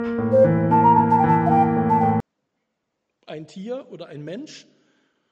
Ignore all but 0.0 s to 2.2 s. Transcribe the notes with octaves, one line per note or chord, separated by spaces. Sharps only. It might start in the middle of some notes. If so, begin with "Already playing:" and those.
Already playing: A#3
A2
C5
E3
A#3 A5
A#5
A5
A#3
A5
G5
E3 A5
F5
A#3 G5
A2
A5
A2 G5